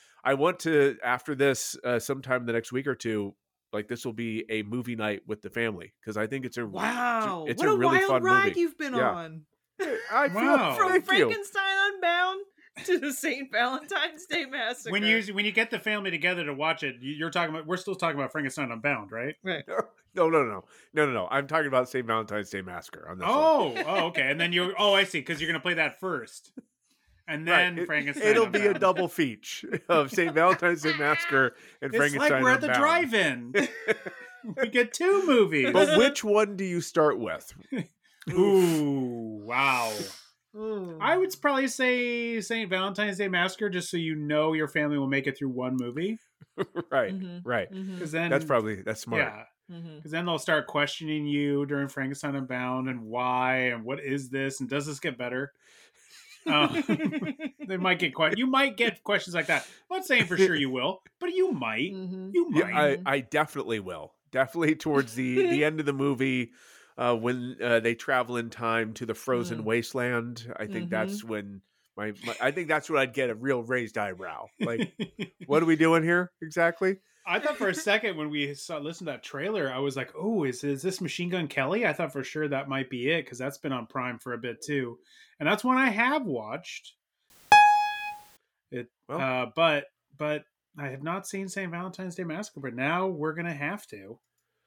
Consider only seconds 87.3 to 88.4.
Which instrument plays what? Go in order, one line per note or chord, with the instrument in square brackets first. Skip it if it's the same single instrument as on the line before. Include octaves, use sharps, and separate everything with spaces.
[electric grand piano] G#5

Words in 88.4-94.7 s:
It, Well- uh, but but I have not seen St. Valentine's Day Massacre, but now we're gonna have to.